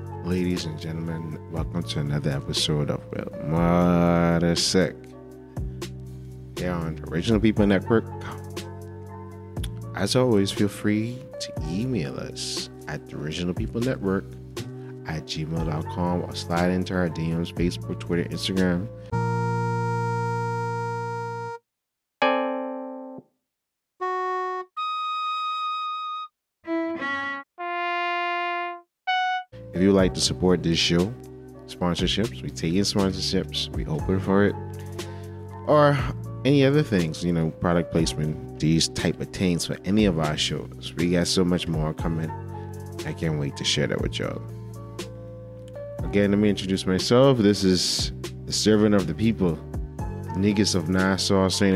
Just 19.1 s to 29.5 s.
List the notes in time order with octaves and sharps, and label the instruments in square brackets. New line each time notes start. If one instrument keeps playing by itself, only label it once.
[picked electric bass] A#2 F3 [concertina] A#4
[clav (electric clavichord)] C4 A4 D5 G#5
[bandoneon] F#4
[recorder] D#6
[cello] E4
C#4
[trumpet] F4
F#5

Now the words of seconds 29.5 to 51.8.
If you would like to support this show, sponsorships, we take in sponsorships, we open for it, or any other things, you know, product placement, these type of things for any of our shows. We got so much more coming. I can't wait to share that with y'all. Again, let me introduce myself. This is the servant of the people, Negus of Nassau, St.